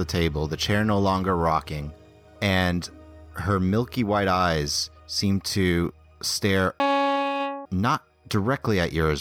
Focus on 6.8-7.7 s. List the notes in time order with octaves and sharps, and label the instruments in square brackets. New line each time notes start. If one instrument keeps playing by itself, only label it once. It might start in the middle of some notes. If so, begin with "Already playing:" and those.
Already playing: [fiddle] C#4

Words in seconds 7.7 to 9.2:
not directly at yours,